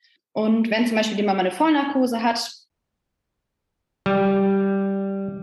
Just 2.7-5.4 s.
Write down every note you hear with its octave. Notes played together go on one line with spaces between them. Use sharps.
G3